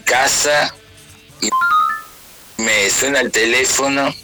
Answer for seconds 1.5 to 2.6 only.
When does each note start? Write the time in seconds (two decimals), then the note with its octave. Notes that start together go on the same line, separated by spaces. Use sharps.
1.52 C6
1.61 F6
1.71 D#6
1.80 E6
1.89 A6